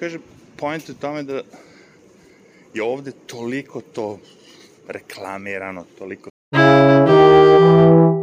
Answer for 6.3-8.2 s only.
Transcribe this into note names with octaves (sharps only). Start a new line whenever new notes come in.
C#3 E4
D#3 G4
E3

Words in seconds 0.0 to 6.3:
kažem, point u tome da je ovde toliko to reklamirano, toliko